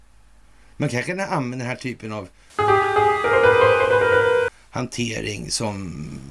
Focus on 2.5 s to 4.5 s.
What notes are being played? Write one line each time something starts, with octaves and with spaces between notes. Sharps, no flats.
G#4
G4
G#4
A#4
C5
B4
C5
C5
B4
A#4
B4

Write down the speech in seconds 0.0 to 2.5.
Man kanske kan använda den här typen av